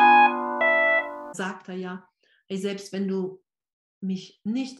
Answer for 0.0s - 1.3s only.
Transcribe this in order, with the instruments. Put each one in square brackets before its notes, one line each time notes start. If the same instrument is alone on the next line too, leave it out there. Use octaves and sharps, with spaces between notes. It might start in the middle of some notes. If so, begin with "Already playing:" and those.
Already playing: [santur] B3 D4 F4 [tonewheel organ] G#5
[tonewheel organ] E5